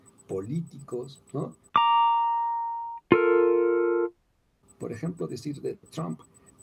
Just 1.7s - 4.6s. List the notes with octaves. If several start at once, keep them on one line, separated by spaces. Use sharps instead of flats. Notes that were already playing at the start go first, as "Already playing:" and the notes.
A#5 D6
F4 A4 A#4